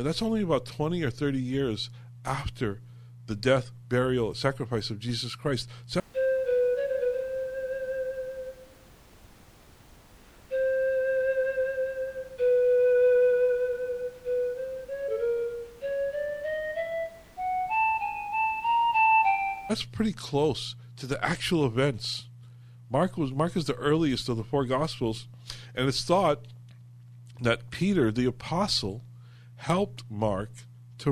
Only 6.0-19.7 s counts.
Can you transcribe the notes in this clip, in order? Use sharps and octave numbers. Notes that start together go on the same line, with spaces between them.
C5
B4
C#5
C5
B4
C5
C5
B4
B4
C5
C#5
A4
A#4
C#5
D5
D#5
E5
F#5
A5
G#5
A5
A#5
A5
G5